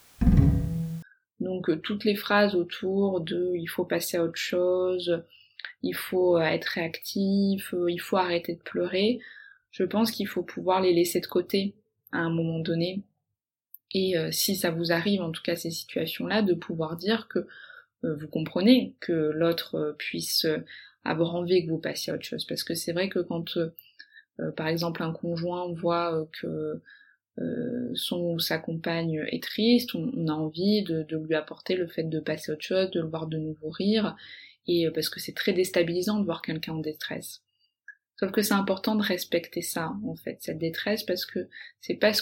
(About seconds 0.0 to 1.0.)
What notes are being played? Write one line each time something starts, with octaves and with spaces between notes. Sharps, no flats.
A#3
F3
E3
C#3
E3